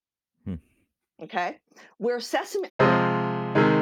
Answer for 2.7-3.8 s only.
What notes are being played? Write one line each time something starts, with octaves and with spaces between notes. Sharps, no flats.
C3 F3 G#3 C5 D#5
C3 D#3 G#3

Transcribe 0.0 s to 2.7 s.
Hmm. Okay, where Sesame.